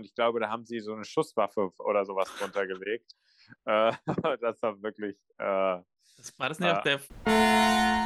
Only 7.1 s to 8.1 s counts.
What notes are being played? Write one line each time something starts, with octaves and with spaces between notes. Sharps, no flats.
A3 F4 F#5 A#5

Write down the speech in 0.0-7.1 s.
ich glaube, da haben sie so eine Schusswaffe oder sowas drunter gelegt. Äh, das war wirklich, äh, Das, war, das nicht Ah. auch der,